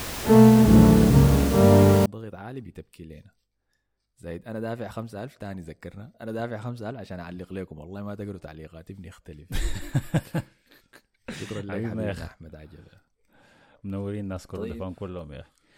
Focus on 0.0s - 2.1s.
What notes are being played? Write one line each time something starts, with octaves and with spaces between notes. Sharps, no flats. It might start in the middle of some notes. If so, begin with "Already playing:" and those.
B2 A3 A#3
A#1 D#2 A#2 E3 F#3 A3
C#2 G2 C#3 A#3
G2 D3 G3 A3 A#3